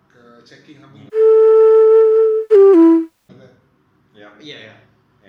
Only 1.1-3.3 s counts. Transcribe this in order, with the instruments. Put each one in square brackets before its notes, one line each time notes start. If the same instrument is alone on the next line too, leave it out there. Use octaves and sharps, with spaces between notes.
[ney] A4
A4
G4
E4